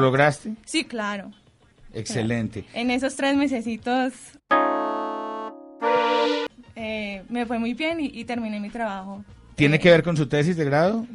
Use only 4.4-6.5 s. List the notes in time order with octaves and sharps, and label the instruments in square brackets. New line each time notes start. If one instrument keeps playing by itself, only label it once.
[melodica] A3 [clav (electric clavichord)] C#4 D#4 F4 [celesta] D#6 G#6
[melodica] A#3 [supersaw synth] D4 A#4 B4